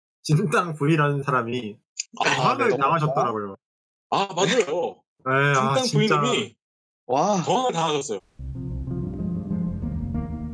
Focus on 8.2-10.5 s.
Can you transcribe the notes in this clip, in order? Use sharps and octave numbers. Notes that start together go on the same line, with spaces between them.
C2
C3 F3
C2
C3 F3
G2
F3 G#3
G2
F3 G#3
F1
D#2 D#3 A#3
F1
D#2 D#3 A#3